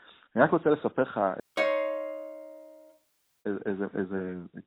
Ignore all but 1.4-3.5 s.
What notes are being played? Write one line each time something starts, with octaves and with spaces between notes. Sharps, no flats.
D#4 C#5 F5 C6